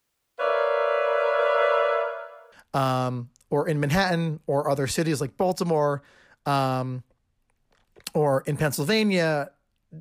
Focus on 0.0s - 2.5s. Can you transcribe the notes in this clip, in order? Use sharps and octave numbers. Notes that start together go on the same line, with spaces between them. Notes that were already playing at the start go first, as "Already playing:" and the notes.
A#4 B4 C#5 D5 E5 F5